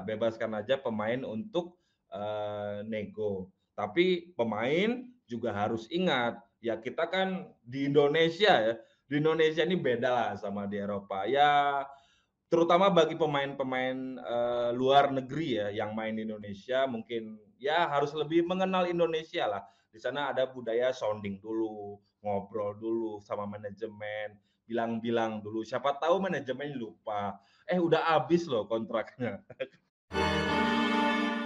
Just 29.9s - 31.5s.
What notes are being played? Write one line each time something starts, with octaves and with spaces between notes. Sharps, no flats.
E2 D#3 G3 A4 F#6
G#3 A#3 D4 A4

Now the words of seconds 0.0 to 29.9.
bebaskan aja pemain untuk uh, nego. Tapi pemain juga harus ingat, ya kita kan di Indonesia ya, di Indonesia ini beda lah sama di Eropa. Ya terutama bagi pemain-pemain uh, luar negeri ya yang main di Indonesia mungkin ya harus lebih mengenal Indonesia lah. Di sana ada budaya sounding dulu, ngobrol dulu sama manajemen, bilang-bilang dulu. Siapa tahu manajemen lupa. Eh udah habis loh kontraknya.